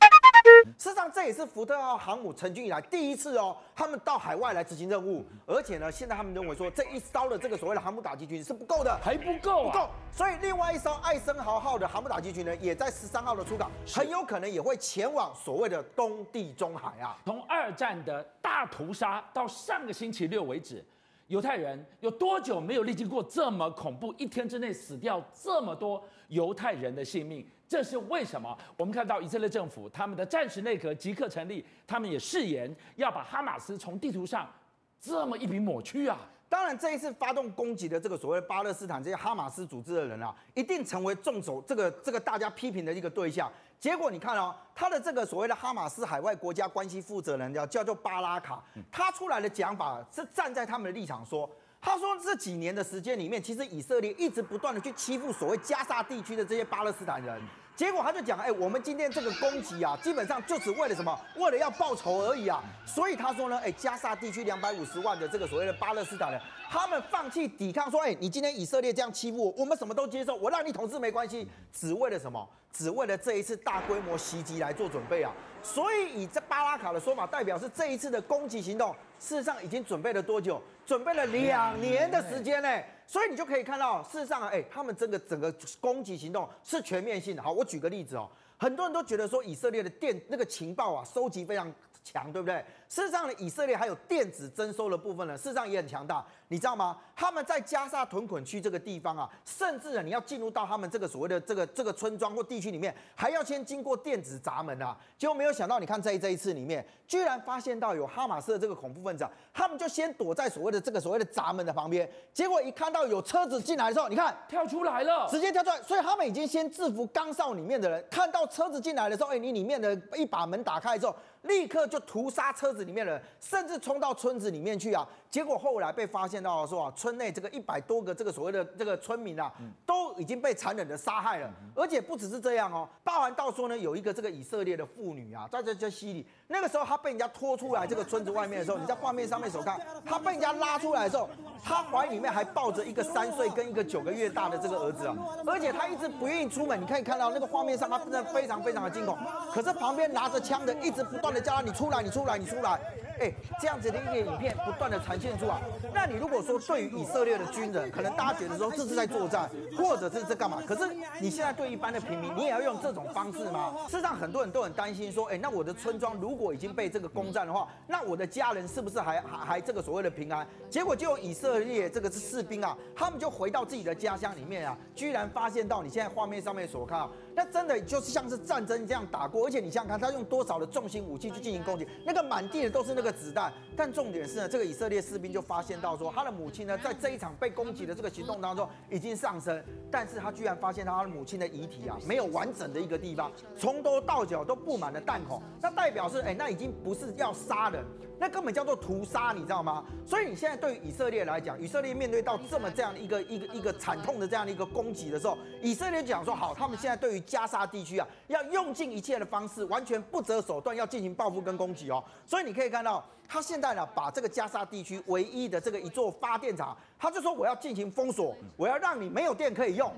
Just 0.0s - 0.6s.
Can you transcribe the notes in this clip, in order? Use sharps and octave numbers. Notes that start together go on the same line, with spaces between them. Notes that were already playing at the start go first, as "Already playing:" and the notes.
G#5
D#6
C6
A#5
A#4